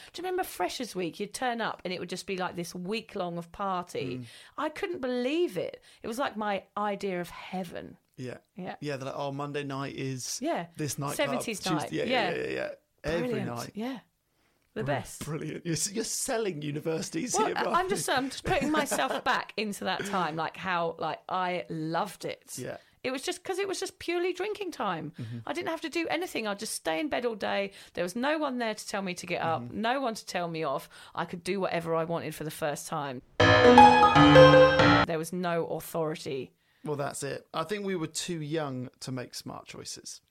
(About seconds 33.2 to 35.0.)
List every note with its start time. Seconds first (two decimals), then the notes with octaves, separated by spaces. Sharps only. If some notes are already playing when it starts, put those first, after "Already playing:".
33.40 A1
33.64 B3
33.78 G#5
34.03 D#6
34.16 D2
34.35 C5
34.53 C5
34.79 A#1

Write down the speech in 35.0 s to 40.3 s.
There was no authority. Well, that's it. I think we were too young to make smart choices.